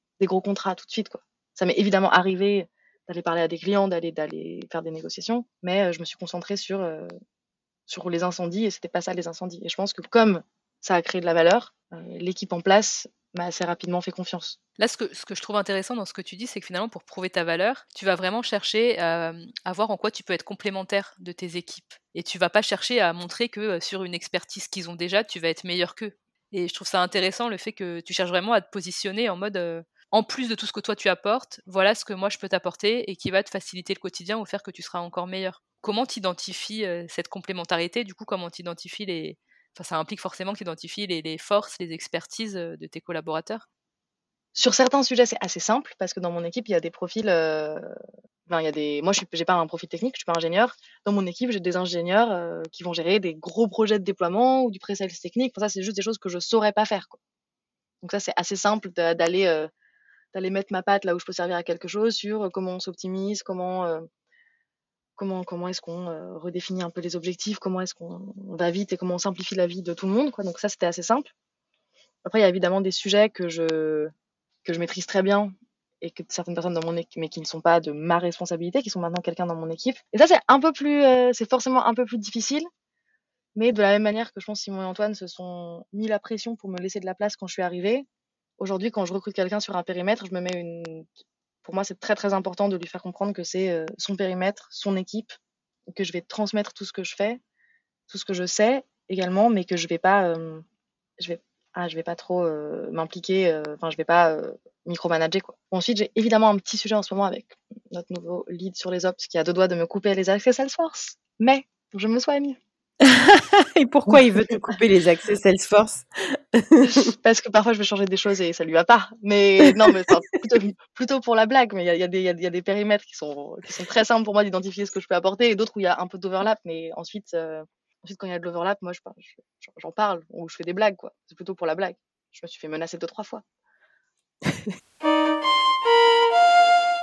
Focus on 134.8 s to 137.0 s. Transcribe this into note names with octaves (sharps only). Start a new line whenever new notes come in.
D#4 D5
C6
A#4 B5
F5